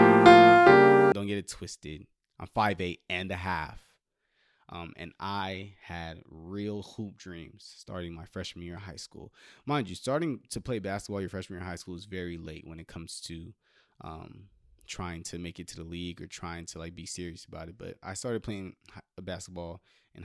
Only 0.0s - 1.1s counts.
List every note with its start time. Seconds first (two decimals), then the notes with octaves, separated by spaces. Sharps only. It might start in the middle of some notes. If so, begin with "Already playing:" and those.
Already playing: A2 F3 A#3 G4
0.26 F4
0.66 C#3 G3 A#3 D4 G4